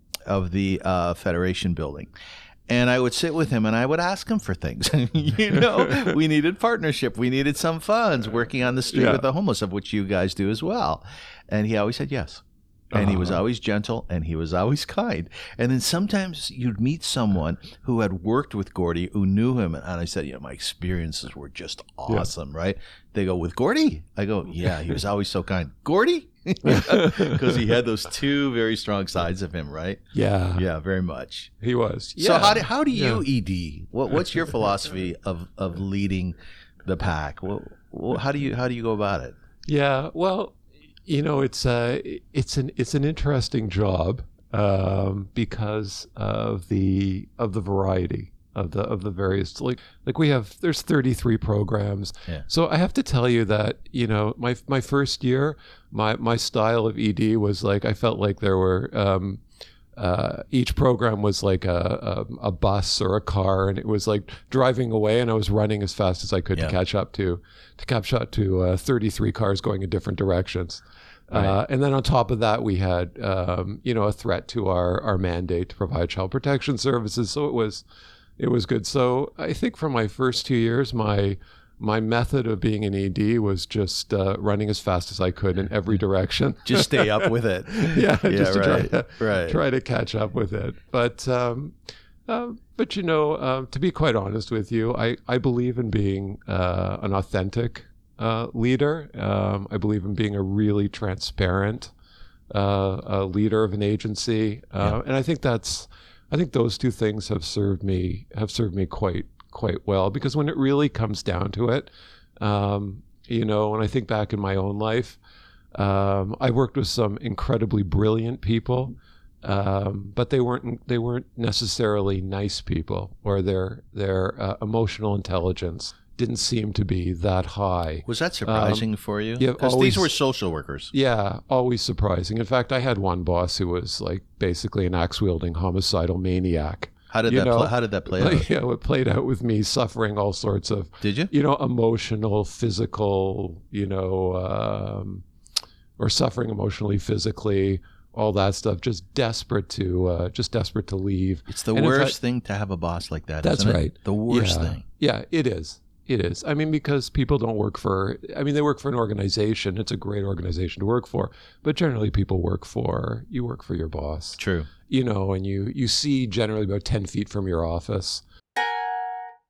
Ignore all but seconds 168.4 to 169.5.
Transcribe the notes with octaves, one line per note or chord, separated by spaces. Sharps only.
A#4 F#5 G#5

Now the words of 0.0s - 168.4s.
of the uh, Federation building. And I would sit with him and I would ask him for things. you know, we needed partnership. We needed some funds working on the street Yeah. with the homeless, of which you guys do as well. And he always said yes. And he was Uh-huh. always gentle and he was always kind. And then sometimes you'd meet someone who had worked with Gordy, who knew him. And I said, Yeah, my experiences were just awesome, right? They go, With Gordy? I go, Yeah, he was always so kind. Gordy? Because he had those two very strong sides of him, right? yeah, Yeah, very much. he was. So Yeah. how do, how do you Yeah. ED? What, what's your philosophy of, of leading the pack? What, what, how do you how do you go about it? Yeah, well, you know, it's a, it's an it's an interesting job um, because of the of the variety of the of the various like like we have there's 33 programs. Yeah. So I have to tell you that you know my my first year my my style of ED was like I felt like there were. Um, uh, each program was like a, a, a bus or a car, and it was like driving away, and I was running as fast as I could Yeah. to catch up to to catch up to uh, 33 cars going in different directions. Uh, and then on top of that, we had um, you know a threat to our our mandate to provide child protection services. So it was it was good. So I think for my first two years, my my method of being an ED was just uh, running as fast as I could in every direction. Just stay up with it. yeah, Yeah, just to right, try to right. try to catch up with it. But um, uh, but you know, uh, to be quite honest with you, I I believe in being uh, an authentic uh, leader. Um, I believe in being a really transparent uh, leader of an agency, uh, and I think that's I think those two things have served me have served me quite quite well because when it really comes down to it, um, you know, when I think back in my own life, um, I worked with some incredibly brilliant people, um, but they weren't they weren't necessarily nice people, or their their uh, emotional intelligence didn't seem to be that high. Was that surprising for you? Um, yeah, Because these were social workers. Yeah, always surprising. In fact, I had one boss who was like basically an axe wielding homicidal maniac. How did that know, pl- how did that play out? Yeah, it played out with me suffering all sorts of Did you? you know, emotional, physical, you know, um, or suffering emotionally, physically, all that stuff. Just desperate to, uh, just desperate to leave. It's the And worst fact- thing to have a boss like that. That's isn't it? right. The worst yeah. thing. Yeah, it is. It is. I mean, because people don't work for. I mean, they work for an organization. It's a great organization to work for, but generally, people work for. You work for your boss True. You know, and you you see generally about ten feet from your office